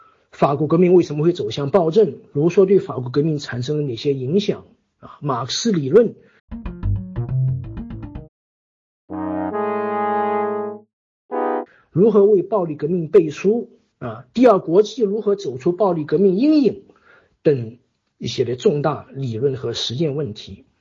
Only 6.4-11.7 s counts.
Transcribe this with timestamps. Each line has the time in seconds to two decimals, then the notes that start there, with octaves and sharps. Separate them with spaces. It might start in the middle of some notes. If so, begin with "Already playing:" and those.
6.51 A#3
6.65 F3
6.83 G1
6.96 F#3
7.16 A#2
7.29 C3
7.48 F#2
7.64 A1
7.77 A#3
7.90 A1
8.02 D4
8.15 D#3
9.10 F#2 D#4
9.52 A2 G#3 A3 G#4
11.32 B3 D#4 F4 G4 G#4 B4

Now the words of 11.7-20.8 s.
如何为暴力革命背书啊？第二国际如何走出暴力革命阴影等一些的重大理论和实践问题